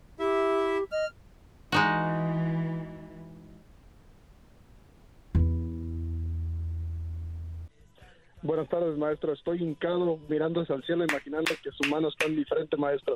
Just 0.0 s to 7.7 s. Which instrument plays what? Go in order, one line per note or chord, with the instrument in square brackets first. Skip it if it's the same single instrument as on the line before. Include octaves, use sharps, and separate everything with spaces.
[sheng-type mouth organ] E4 E5 [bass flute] G4
[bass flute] D#5 [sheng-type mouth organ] F6
[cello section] E3 [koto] G#3 D#4 F#4
[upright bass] E2 E4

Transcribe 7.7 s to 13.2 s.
Buenas tardes, maestro. Estoy hincado mirando hacia el cielo, imaginando que su mano está en diferente, maestro.